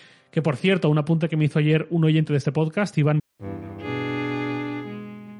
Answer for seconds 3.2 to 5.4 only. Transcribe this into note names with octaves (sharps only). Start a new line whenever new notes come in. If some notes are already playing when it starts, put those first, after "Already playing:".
E2 G2
B2 D4 G#4
G#3